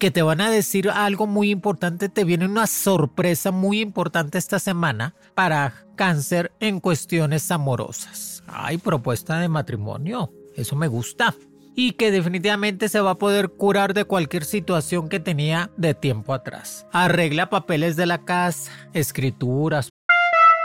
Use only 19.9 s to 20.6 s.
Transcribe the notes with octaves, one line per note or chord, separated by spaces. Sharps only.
F5
E5